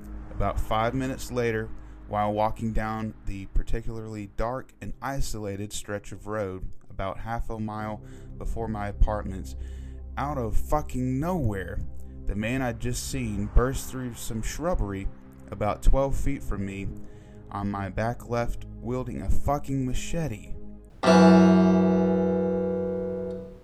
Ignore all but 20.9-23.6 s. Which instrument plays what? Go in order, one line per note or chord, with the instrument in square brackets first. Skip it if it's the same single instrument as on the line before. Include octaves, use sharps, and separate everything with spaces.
[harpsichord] F#2 E3